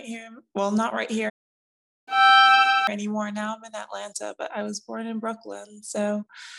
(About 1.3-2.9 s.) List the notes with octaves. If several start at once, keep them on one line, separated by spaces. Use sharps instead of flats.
G5 E6